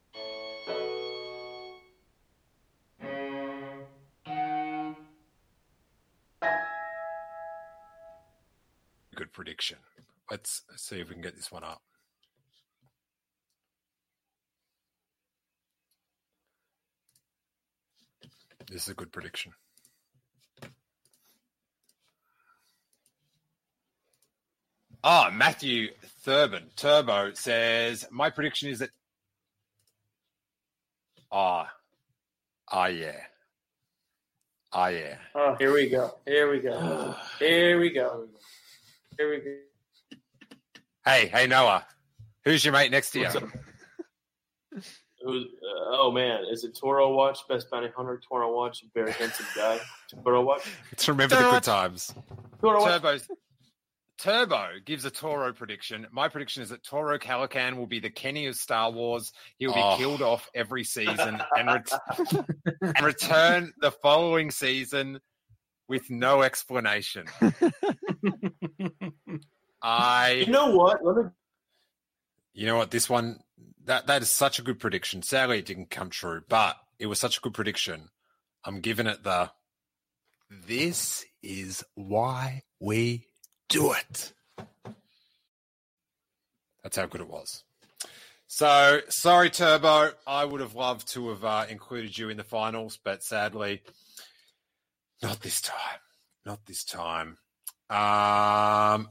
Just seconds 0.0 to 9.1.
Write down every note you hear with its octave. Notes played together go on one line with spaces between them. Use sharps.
A2 C#6
B2 F#4 A4 B4 D#5
C#3
D#3 F#5
E5 G#5 G#6 A#6